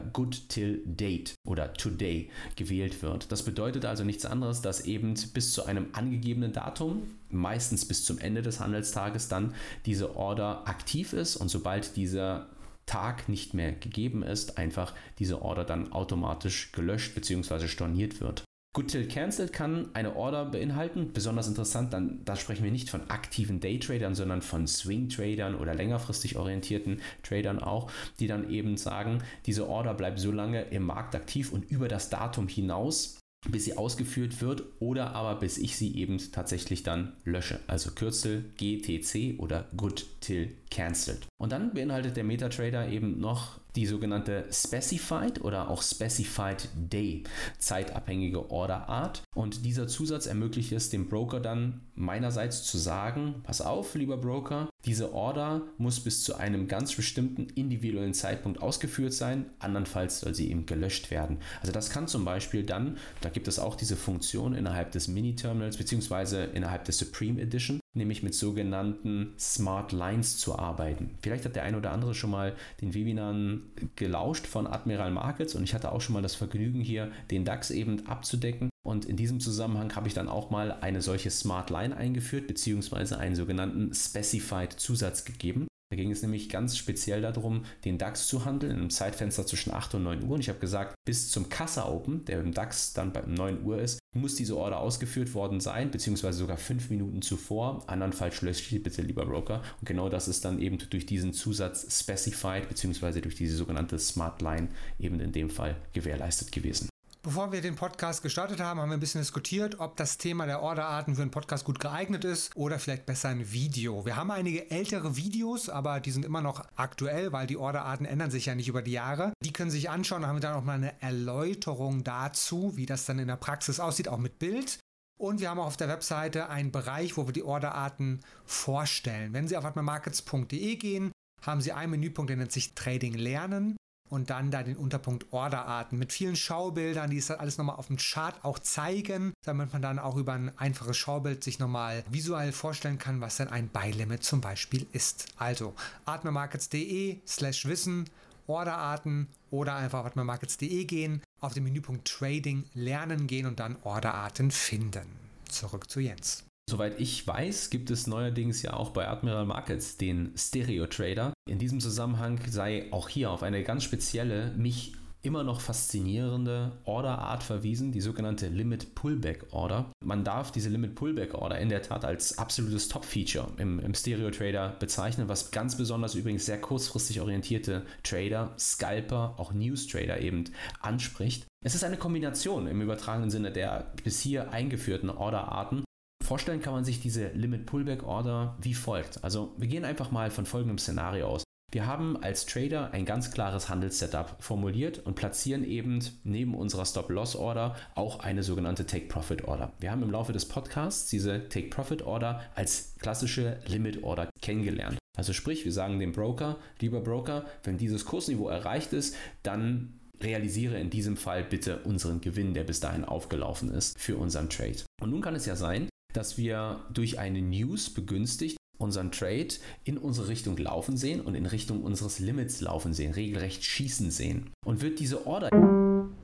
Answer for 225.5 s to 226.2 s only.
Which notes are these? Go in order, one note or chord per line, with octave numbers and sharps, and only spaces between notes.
G#3
F3
G3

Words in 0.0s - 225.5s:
Good Till Date oder Today gewählt wird. Das bedeutet also nichts anderes, dass eben bis zu einem angegebenen Datum, meistens bis zum Ende des Handelstages, dann diese Order aktiv ist und sobald dieser Tag nicht mehr gegeben ist, einfach diese Order dann automatisch gelöscht bzw. storniert wird. Good Till Cancelled kann eine Order beinhalten. Besonders interessant, dann, da sprechen wir nicht von aktiven Daytradern, sondern von Swing-Tradern oder längerfristig orientierten Tradern auch, die dann eben sagen, diese Order bleibt so lange im Markt aktiv und über das Datum hinaus bis sie ausgeführt wird oder aber bis ich sie eben tatsächlich dann lösche. Also Kürzel GTC oder Good Till Cancelled. Und dann beinhaltet der MetaTrader eben noch die sogenannte Specified oder auch Specified Day zeitabhängige Orderart. Und dieser Zusatz ermöglicht es dem Broker dann meinerseits zu sagen, pass auf, lieber Broker, diese Order muss bis zu einem ganz bestimmten individuellen Zeitpunkt ausgeführt sein, andernfalls soll sie eben gelöscht werden. Also das kann zum Beispiel dann, da gibt es auch diese Funktion innerhalb des Mini-Terminals bzw. innerhalb des Supreme Edition, nämlich mit sogenannten Smart Lines zu arbeiten. Vielleicht hat der eine oder andere schon mal den Webinaren gelauscht von Admiral Markets und ich hatte auch schon mal das Vergnügen hier den DAX eben abzudecken und in diesem Zusammenhang habe ich dann auch mal eine solche Smart Line eingeführt beziehungsweise einen sogenannten Specified Zusatz gegeben. Da ging es nämlich ganz speziell darum, den DAX zu handeln in einem Zeitfenster zwischen 8 und 9 Uhr. Und ich habe gesagt, bis zum Kassa Open, der im DAX dann bei 9 Uhr ist, muss diese Order ausgeführt worden sein, beziehungsweise sogar 5 Minuten zuvor. Andernfalls löscht sie bitte, lieber Broker. Und genau das ist dann eben durch diesen Zusatz Specified, beziehungsweise durch diese sogenannte Smart Line eben in dem Fall gewährleistet gewesen. Bevor wir den Podcast gestartet haben, haben wir ein bisschen diskutiert, ob das Thema der Orderarten für einen Podcast gut geeignet ist oder vielleicht besser ein Video. Wir haben einige ältere Videos, aber die sind immer noch aktuell, weil die Orderarten ändern sich ja nicht über die Jahre. Die können sich anschauen, da haben wir dann auch mal eine Erläuterung dazu, wie das dann in der Praxis aussieht, auch mit Bild. Und wir haben auch auf der Webseite einen Bereich, wo wir die Orderarten vorstellen. Wenn Sie auf atmamarkets.de gehen, haben Sie einen Menüpunkt, der nennt sich Trading Lernen und dann da den Unterpunkt Orderarten mit vielen Schaubildern, die es dann alles nochmal auf dem Chart auch zeigen, damit man dann auch über ein einfaches Schaubild sich nochmal visuell vorstellen kann, was denn ein Buy-Limit zum Beispiel ist. Also atmemarkets.de slash Wissen, Orderarten oder einfach auf atmemarkets.de gehen, auf den Menüpunkt Trading lernen gehen und dann Orderarten finden. Zurück zu Jens. Soweit ich weiß, gibt es neuerdings ja auch bei Admiral Markets den Stereo Trader. In diesem Zusammenhang sei auch hier auf eine ganz spezielle, mich immer noch faszinierende Orderart verwiesen, die sogenannte Limit Pullback Order. Man darf diese Limit Pullback Order in der Tat als absolutes Top-Feature im, im Stereo Trader bezeichnen, was ganz besonders übrigens sehr kurzfristig orientierte Trader, Scalper, auch News Trader eben anspricht. Es ist eine Kombination im übertragenen Sinne der bis hier eingeführten Orderarten Vorstellen kann man sich diese Limit Pullback Order wie folgt. Also wir gehen einfach mal von folgendem Szenario aus. Wir haben als Trader ein ganz klares Handelssetup formuliert und platzieren eben neben unserer Stop-Loss-Order auch eine sogenannte Take-Profit-Order. Wir haben im Laufe des Podcasts diese Take-Profit-Order als klassische Limit-Order kennengelernt. Also sprich, wir sagen dem Broker, lieber Broker, wenn dieses Kursniveau erreicht ist, dann realisiere in diesem Fall bitte unseren Gewinn, der bis dahin aufgelaufen ist für unseren Trade. Und nun kann es ja sein, dass wir durch eine News begünstigt unseren Trade in unsere Richtung laufen sehen und in Richtung unseres Limits laufen sehen, regelrecht schießen sehen. Und wird diese Order